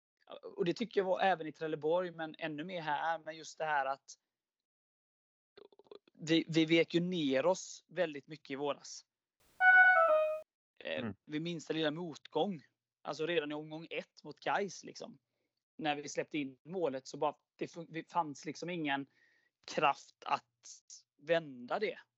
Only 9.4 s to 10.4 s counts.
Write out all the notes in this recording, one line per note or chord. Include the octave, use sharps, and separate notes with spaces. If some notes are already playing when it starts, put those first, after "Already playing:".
F#5
F#5
F#5
E5
D#5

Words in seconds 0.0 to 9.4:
Och det tycker jag var även i Trelleborg, men ännu mer här. Men just det här att. Vi, vi vek ju ner oss väldigt mycket i våras.